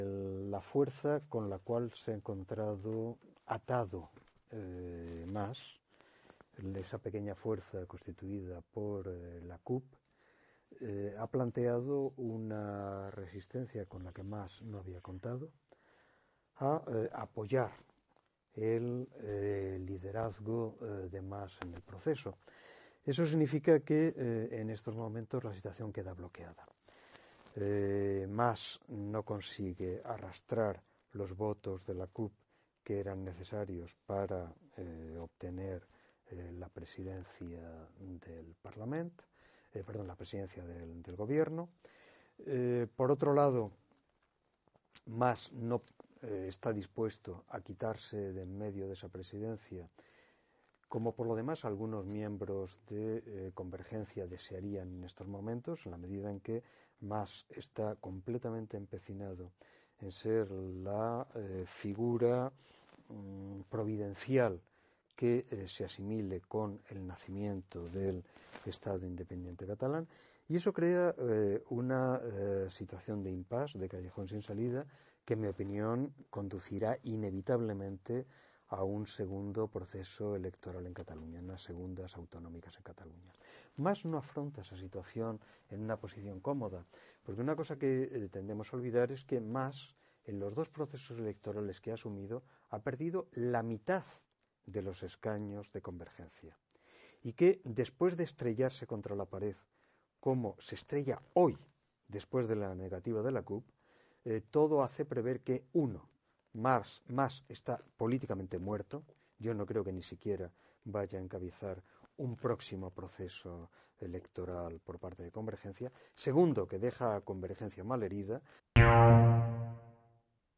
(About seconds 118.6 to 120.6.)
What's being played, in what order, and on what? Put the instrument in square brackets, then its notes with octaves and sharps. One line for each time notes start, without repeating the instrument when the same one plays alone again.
[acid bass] A#2